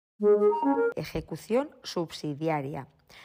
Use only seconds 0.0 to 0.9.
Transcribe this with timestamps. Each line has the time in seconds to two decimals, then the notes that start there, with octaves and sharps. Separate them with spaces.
0.20 G#3
0.39 G#4
0.51 A#5
0.64 C#4
0.75 A#4